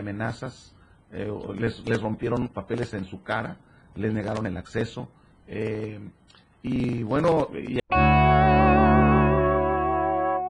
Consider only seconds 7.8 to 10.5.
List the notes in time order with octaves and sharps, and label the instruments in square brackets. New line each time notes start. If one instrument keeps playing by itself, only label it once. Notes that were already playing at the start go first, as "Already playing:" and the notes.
[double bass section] D2 [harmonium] E4 C#5 [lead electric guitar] F#4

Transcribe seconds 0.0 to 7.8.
amenazas, eh, les, les, rompieron papeles en su cara, les negaron el acceso. Y bueno, y,